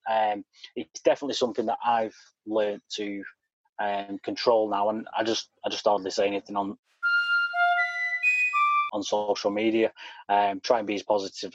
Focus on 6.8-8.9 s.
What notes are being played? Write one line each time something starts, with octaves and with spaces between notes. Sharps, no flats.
F6
F5
B6
D#7
D6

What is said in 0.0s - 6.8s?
um, it's definitely something that I've learned to um, control now, and I just I just hardly say anything on,